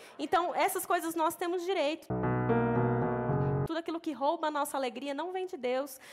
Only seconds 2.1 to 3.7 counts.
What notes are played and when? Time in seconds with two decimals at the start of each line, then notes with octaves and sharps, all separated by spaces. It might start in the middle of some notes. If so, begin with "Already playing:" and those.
Already playing: B1 B2
2.23 B2
2.49 A#3
2.76 B2
3.02 B2
3.28 F#1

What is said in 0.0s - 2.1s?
Então, essas coisas nós temos direito.